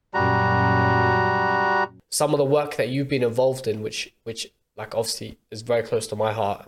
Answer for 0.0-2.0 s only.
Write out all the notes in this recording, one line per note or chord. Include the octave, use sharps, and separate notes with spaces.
F#2 A#2 G3 F#4 A#5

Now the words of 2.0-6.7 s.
Some of the work that you've been involved in, which, which, like, obviously is very close to my heart.